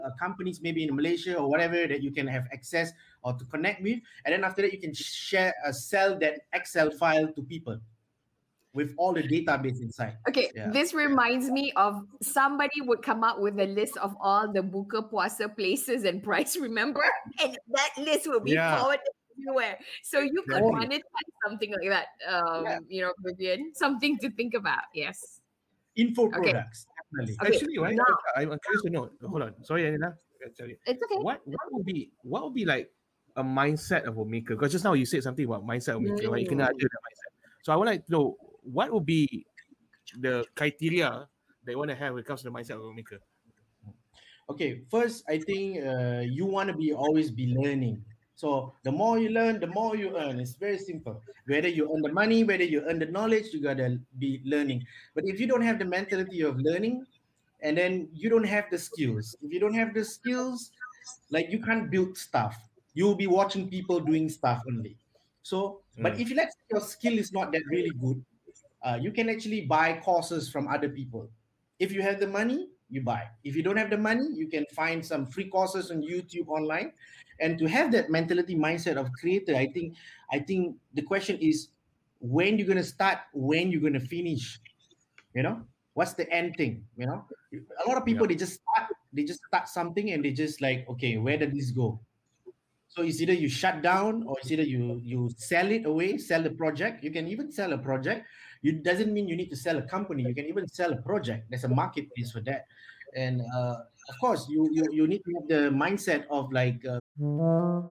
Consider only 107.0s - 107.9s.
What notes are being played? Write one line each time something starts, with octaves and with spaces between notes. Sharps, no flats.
D3
E3
F3